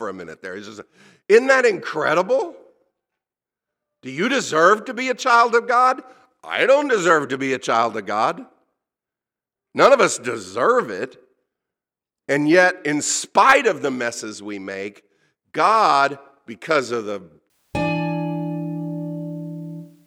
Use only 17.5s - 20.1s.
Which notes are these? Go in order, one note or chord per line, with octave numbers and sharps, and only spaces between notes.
E3 D4 D5 G#5